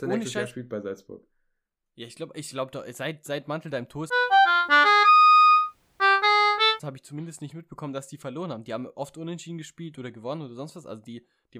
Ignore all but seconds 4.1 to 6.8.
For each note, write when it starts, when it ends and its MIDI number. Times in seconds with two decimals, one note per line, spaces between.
4.12 4.24 71
4.31 4.42 79
4.46 4.61 65
4.70 4.80 62
4.85 5.04 68
5.05 5.63 87
6.01 6.15 67
6.23 6.53 68
6.59 6.70 69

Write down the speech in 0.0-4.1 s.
er ohne nächstes Jahr spielt bei Salzburg. Ja, ich glaube, ich glaube, seit, seit Mantel deinem Tor